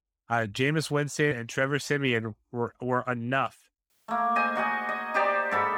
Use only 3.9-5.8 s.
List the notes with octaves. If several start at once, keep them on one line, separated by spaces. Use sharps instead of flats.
A3 A#3
C5 D#5 G#5
D#4 F#4 D#5 G#5
D#5
D#4 G4 C5 D5
G#2 A4 B5